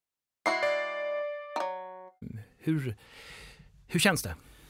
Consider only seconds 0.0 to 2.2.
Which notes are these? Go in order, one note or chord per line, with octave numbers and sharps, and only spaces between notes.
G#3 E4 F#4 C7
D5
D#3 F#3